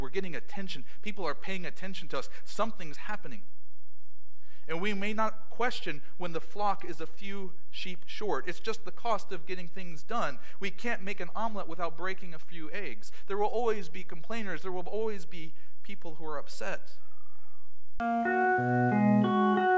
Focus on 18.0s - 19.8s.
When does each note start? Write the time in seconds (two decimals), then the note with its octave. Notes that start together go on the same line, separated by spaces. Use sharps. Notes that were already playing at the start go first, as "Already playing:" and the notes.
Already playing: A#3
18.25 F#4
18.58 B2
18.92 G#3
19.24 F#4
19.57 F#4